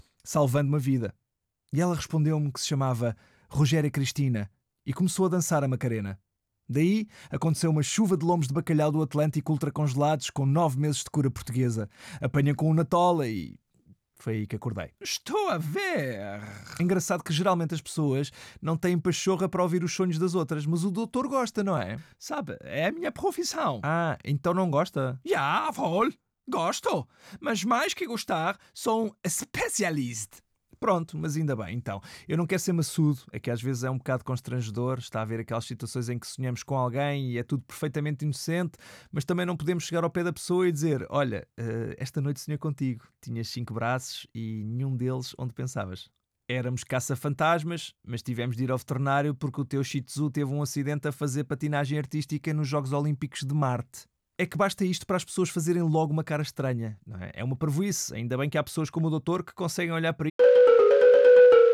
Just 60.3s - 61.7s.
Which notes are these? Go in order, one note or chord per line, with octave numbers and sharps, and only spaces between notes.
B4
C#5
B4
A#4
G#4
C#5
B4
C#5
B4
B4
A#4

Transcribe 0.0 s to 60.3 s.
salvando uma vida. E ela respondeu-me que se chamava Rogéria Cristina e começou a dançar a Macarena. Daí aconteceu uma chuva de lomos de bacalhau do Atlântico ultracongelados com nove meses de cura portuguesa. Apanha com uma tola e. Foi aí que acordei. Estou a ver. Engraçado que geralmente as pessoas não têm pachorra para ouvir os sonhos das outras, mas o doutor gosta, não é? Sabe, é a minha profissão. Ah, então não gosta? Ja, voll. Gosto. Mas mais que gostar, sou um especialista. Pronto, mas ainda bem, então. Eu não quero ser maçudo, é que às vezes é um bocado constrangedor, está a haver aquelas situações em que sonhamos com alguém e é tudo perfeitamente inocente, mas também não podemos chegar ao pé da pessoa e dizer: Olha, uh, esta noite sonhei contigo, tinhas cinco braços e nenhum deles onde pensavas. Éramos caça-fantasmas, mas tivemos de ir ao veterinário porque o teu Shih Tzu teve um acidente a fazer patinagem artística nos Jogos Olímpicos de Marte é que basta isto para as pessoas fazerem logo uma cara estranha. Não é? é uma parvoíce. Ainda bem que há pessoas como o doutor que conseguem olhar para